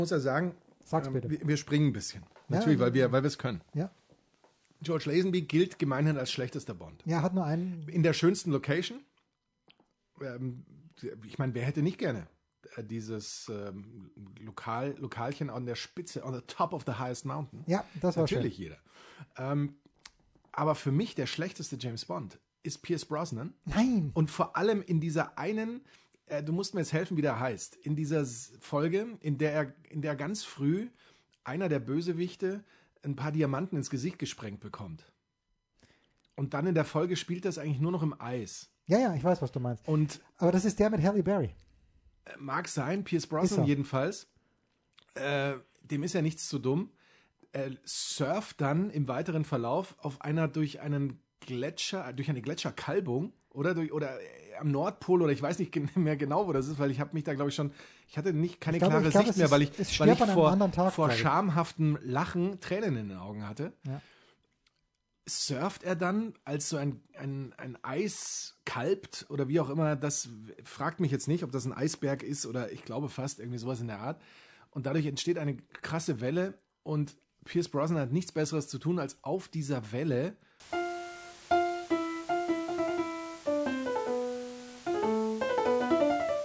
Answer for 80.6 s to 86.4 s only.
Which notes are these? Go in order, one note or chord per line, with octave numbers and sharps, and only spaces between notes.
F4 F5
F4 F5
E4 E5
F4 F5
E4 E5
F4 F5
E4 E5
F4 F5
E4 E5
D4 D5
C4 C5
B4
A4
B3 B4
F4
G#4
A3 A4
C5
B4
A4
B3 B4
B3 B4
E4 E5
D4 D5
F5
E5
D5